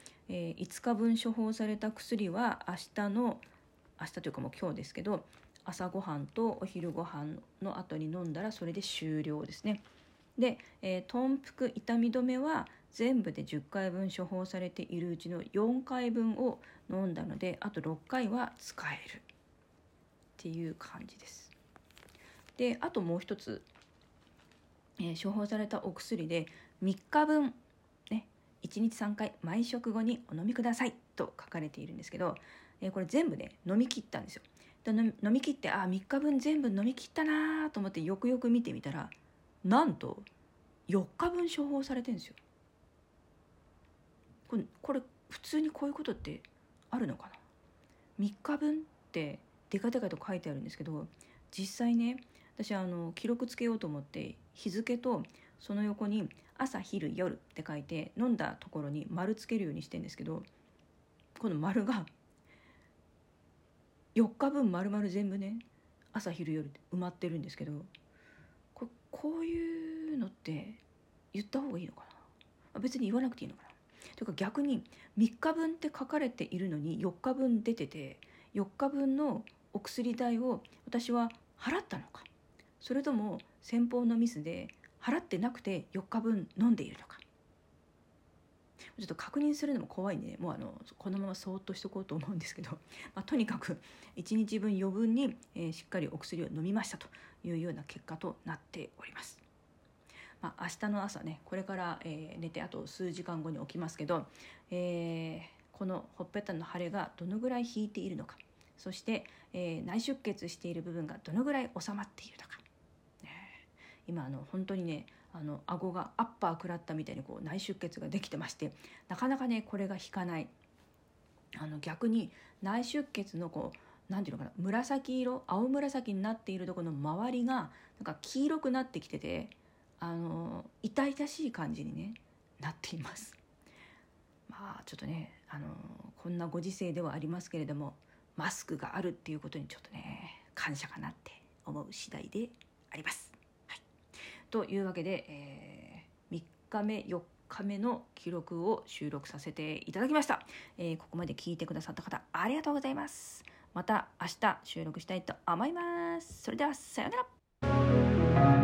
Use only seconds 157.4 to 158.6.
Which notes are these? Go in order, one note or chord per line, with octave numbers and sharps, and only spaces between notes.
E2 B2 G#3 C#4
B3
E3
C#3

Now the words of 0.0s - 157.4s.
えー、5日分処方された薬は明日の 明日というかもう今日ですけど朝ごはんとお昼ご飯の後に飲んだらそれで終了ですね。で、えー、豚腹痛み止めは全部で10回分処方されているうちの4回分を飲んだのであと6回は使えるっ ていう感じです。であともう一つ、えー、処方されたお薬で 3日分、ね、1日3回毎食後にお飲みくださいと書かれているんですけど、えー、これ全部ね飲み切ったんですよ。で飲み切ってあ3日分全部飲み切ったなと思ってよくよく見てみたら なんと 4日分処方されてんですよ これこれ普通にこういうことってあるのかな？3日分っ てデカデカと書いてあるんですけど実際ね私あの記録つけようと思って日付とその横に「朝昼夜」って書いて飲んだところに丸つけるようにしてんですけどこの丸が 4日分丸々全部ね 朝昼夜埋まってるんですけどここういうのって言った方がいいのかな？別に言わなくていいのかな？というか逆に 3日分って書かれているのに4日分出てて 4日分のお薬代を私は払ったのか？それとも先方のミスで 払ってなくて4日分飲んでいるのか？ちょっと確認するのも怖いんで、もうあのこのままそーっとしとこうと思うんですけど、まあ、とにかく 1日分余分に、えー、しっかりお薬を飲みましたと いうような結果となっております。まあ、明日の朝ねこれから、えー、寝てあと数時間後に起きますけど、えー、このほっぺたの腫れがどのぐらい引いているのか。そして、えー、内出血している部分がどのぐらい収まっているのか、今あの本当にねあの顎がアッパー食らったみたいにこう内出血ができてましてなかなかねこれが引かないあの逆に内出血のこう何て言うのかな紫色青紫になっているところの周りがなんか黄色くなってきててあの痛々しい感じに、ね、なっています。まあちょっとね、あのこんなご時世ではありますけれどもマスクがあるっていうことにちょっとね感謝かなって思う次第であります。というわけで、えー、3日目4日目の記録を収録させていただきました、えー、ここまで聞いてくださった方ありがとうございます。また明日収録したいと思います。それではさようなら。